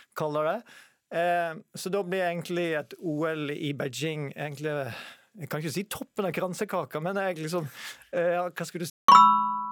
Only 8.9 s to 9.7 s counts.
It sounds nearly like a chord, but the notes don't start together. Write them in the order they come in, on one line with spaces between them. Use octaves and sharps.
C#6 B5 E6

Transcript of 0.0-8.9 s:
kalle det. Eh, så da blir egentlig et OL i Beijing egentlig jeg kan ikke si toppen av kransekaka, men er liksom eh, ja, Hva skulle du